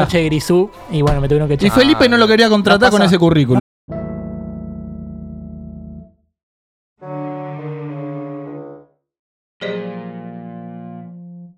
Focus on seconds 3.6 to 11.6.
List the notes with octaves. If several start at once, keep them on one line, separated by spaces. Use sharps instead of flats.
G#1 D#2 E3 F#3 A3 E5
D3 F#3
D#3
C#3
C#2
A#2 F3 F#3 G4 G#4 C5 D5 D#5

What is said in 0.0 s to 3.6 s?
noche de grisú. Y bueno, me tuvieron que Y echar. Felipe no lo quería contratar Nos con ese currículum.